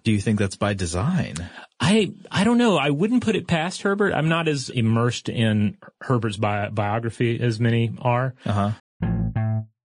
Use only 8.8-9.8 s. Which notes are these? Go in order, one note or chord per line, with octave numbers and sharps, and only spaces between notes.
A1 A2 F3
A2